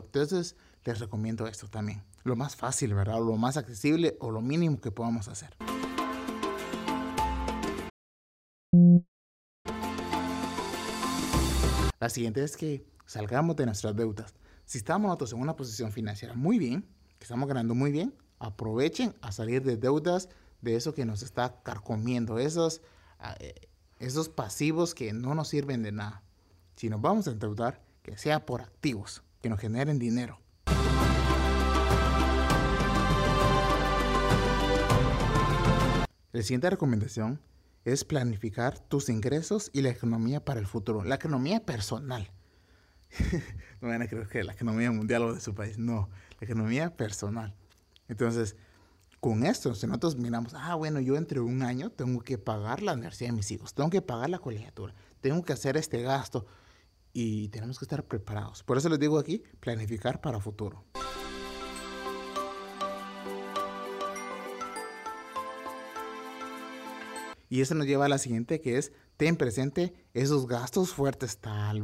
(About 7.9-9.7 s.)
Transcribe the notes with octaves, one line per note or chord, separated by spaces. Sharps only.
F3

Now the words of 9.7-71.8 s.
La siguiente es que salgamos de nuestras deudas. Si estamos nosotros en una posición financiera muy bien, que estamos ganando muy bien, aprovechen a salir de deudas de eso que nos está carcomiendo, esos, ah, eh, esos pasivos que no nos sirven de nada. Si nos vamos a endeudar, que sea por activos, que nos generen dinero. La siguiente recomendación es planificar tus ingresos y la economía para el futuro. La economía personal. no van a creer que la economía mundial o de su país. No, la economía personal. Entonces, con esto, si nosotros miramos, ah, bueno, yo entre un año tengo que pagar la universidad de mis hijos, tengo que pagar la colegiatura, tengo que hacer este gasto y tenemos que estar preparados. Por eso les digo aquí, planificar para futuro. Y eso nos lleva a la siguiente, que es, ten presente esos gastos fuertes, tal